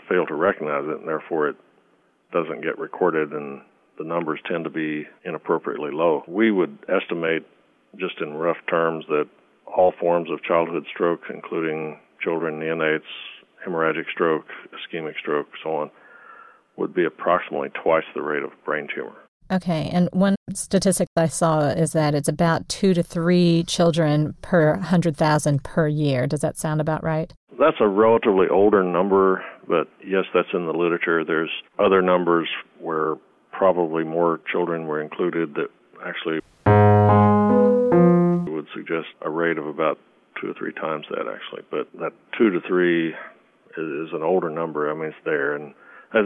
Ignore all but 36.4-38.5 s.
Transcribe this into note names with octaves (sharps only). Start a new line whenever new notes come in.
G#2
G#3
B3
F3